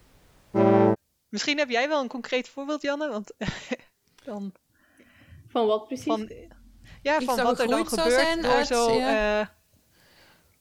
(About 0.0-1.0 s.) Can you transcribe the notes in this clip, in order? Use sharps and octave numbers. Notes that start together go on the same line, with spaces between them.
A2 G3